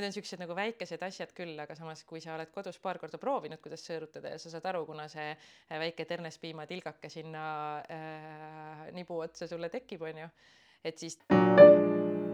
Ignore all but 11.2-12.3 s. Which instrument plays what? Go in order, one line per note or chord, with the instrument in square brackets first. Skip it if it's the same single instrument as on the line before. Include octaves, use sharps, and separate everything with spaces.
[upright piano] A#2 F#3 D4
[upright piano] F3 G#3 D4 [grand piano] D5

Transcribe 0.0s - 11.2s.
on niisugused nagu väikesed asjad küll, aga samas, kui sa oled kodus paar korda proovinud, kuidas sõõrutada ja sa saad aru, kuna see äh, väike ternespiimatilgake sinna äh, nibu otsa sulle tekib, on ju, et siis